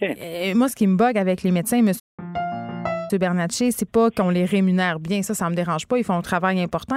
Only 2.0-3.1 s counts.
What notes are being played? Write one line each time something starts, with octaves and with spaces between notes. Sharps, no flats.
F3
F3 F5
A#2
F3
E5